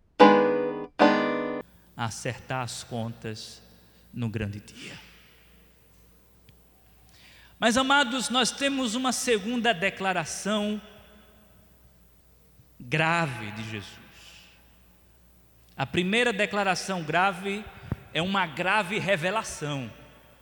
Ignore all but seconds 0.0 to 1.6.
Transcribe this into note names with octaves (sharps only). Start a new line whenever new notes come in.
D#3 G#3 B3 D4 B4
D#3 G#3 B3 D4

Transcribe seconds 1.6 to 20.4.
acertar as contas no grande dia. Mas, amados, nós temos uma segunda declaração grave de Jesus. A primeira declaração grave é uma grave revelação.